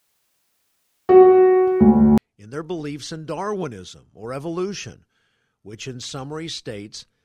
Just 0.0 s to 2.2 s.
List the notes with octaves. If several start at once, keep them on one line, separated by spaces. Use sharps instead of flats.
F#4
D2